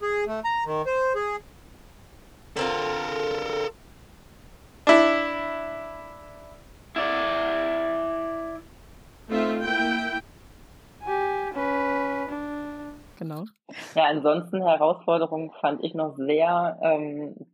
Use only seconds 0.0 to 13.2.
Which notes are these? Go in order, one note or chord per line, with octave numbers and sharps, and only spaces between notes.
G#4
A3
A#5
D#3
C5
G#4
D3 C4 F4 A4 A#4
D4 E4
E4 D5
A3 C4 D#4 F4 E5
A#3 E4 G5
G4 G#5
C#4 B4
D4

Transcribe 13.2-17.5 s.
Genau. Ja, ansonsten Herausforderungen fand ich noch sehr ähm,